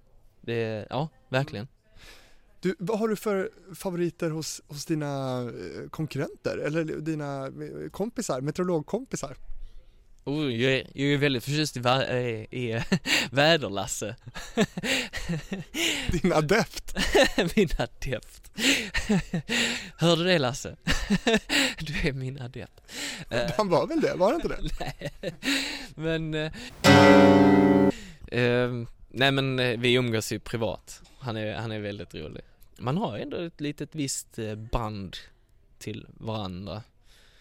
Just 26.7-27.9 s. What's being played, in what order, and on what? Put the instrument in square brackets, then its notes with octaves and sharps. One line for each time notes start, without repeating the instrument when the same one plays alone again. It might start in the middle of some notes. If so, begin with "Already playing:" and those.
[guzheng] G2 C#3 F#3 G3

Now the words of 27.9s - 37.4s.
eh, nej men vi umgås ju privat. Han är, han är väldigt rolig. Man har ändå ett litet visst eh, band till varandra.